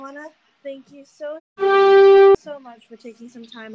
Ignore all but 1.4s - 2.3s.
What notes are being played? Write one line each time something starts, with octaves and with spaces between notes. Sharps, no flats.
G4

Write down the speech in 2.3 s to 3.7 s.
so much for taking some time